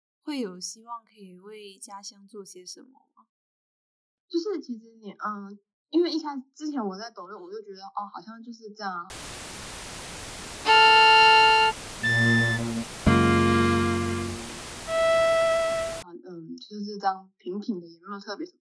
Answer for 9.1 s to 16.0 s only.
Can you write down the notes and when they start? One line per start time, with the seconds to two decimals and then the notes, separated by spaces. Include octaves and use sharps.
10.66 A4 F6
12.03 A#2 A6
13.07 F#2 C#3 G#3 A#3 F4
14.91 E5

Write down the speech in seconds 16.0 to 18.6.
嗯，就是这样平平的，也没有特别什么。